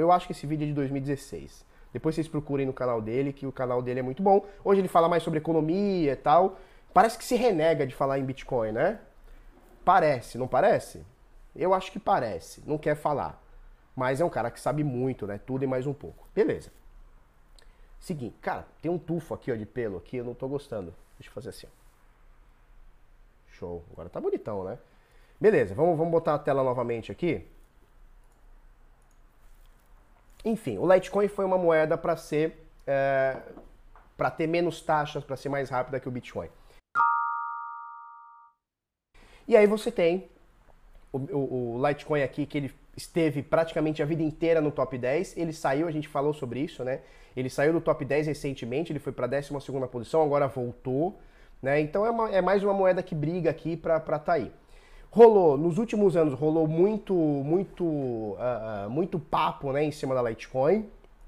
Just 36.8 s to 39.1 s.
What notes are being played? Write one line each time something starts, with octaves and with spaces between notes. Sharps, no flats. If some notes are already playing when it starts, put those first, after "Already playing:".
A#5 D6 D#6 F6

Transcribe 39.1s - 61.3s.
E aí você tem o, o, o, Litecoin aqui que ele esteve praticamente a vida inteira no top 10. Ele saiu, a gente falou sobre isso, né? Ele saiu do top 10 recentemente, ele foi para a 12 posição, agora voltou. Né? Então é, uma, é, mais uma moeda que briga aqui para estar tá aí. Rolou, nos últimos anos, rolou muito, muito, uh, muito papo né, em cima da Litecoin.